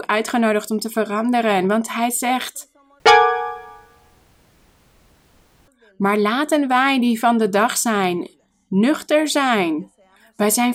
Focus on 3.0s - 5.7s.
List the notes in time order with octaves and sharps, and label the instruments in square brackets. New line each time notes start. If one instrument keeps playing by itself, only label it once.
[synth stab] A4 A#4 F#5 G#5 D6 G#6